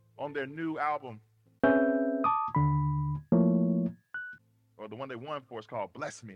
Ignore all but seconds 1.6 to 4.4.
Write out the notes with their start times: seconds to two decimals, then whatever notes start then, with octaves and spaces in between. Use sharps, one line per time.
1.64 C4 C#4 G#4 B4 E5 G6
2.24 A5 D6 D#6
2.55 D#2 D3 B5
3.32 F3 A3 A#3 E4 C#5
4.14 F#6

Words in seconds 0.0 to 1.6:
on their new album,